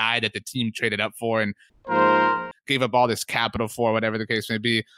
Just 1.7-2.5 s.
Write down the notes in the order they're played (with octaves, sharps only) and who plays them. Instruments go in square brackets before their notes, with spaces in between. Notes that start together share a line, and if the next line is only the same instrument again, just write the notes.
[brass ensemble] G#2 F3 A#3 A#4 C5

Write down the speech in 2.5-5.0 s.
gave up all this capital for whatever the case may be.